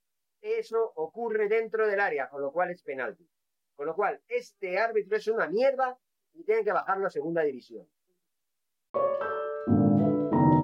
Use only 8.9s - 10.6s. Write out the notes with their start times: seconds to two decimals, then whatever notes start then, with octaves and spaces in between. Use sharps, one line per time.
8.94 C#5 D5 C#6
9.21 A4 D5 E6 G6
9.67 G#1 F2 A#2 D3
9.99 D3 B4 E5
10.31 F#1 E2 D#3 B3 D5 A#5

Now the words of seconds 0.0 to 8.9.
eso ocurre dentro del área, con lo cual es penalti. Con lo cual, este árbitro es una mierda y tienen que bajarlo a segunda división.